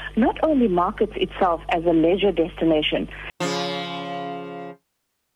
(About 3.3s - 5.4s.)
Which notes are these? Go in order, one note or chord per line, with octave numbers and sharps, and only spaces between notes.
C#3 F3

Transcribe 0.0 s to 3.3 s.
not only markets itself as a leisure destination,